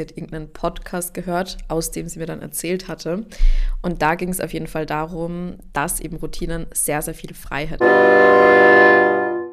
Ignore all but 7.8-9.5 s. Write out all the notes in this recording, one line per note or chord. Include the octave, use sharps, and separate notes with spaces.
G2 B2 F4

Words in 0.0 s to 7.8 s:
hat irgendeinen Podcast gehört, aus dem sie mir dann erzählt hatte. Und da ging es auf jeden Fall darum, dass eben Routinen sehr, sehr viel Freiheit